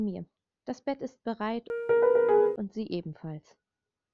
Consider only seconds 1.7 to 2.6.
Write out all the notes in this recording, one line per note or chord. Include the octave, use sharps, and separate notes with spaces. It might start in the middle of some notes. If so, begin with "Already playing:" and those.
Already playing: A#4
A#4
B4
A#4
G#4